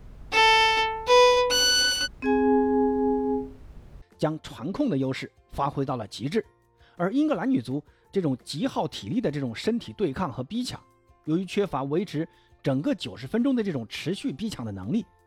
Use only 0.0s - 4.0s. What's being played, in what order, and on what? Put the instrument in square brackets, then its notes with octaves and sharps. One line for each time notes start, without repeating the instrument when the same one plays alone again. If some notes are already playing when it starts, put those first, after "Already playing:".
[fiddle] A4
B4
F#6
[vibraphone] C4 G#4 G#5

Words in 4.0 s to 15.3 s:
将传控的优势发挥到了极致，而英格兰女足这种极耗体力的这种身体对抗和逼抢，由于缺乏维持整个九十分钟的这种持续逼抢的能力，